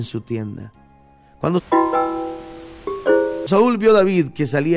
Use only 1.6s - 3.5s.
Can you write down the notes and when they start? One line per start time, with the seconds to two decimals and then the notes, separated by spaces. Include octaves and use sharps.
1.72 E4 F#4 B4 D#5 G5 B5
1.93 B4 D#5 G5 G#5 E6
2.87 G4
3.06 E4 G#4 C5 D5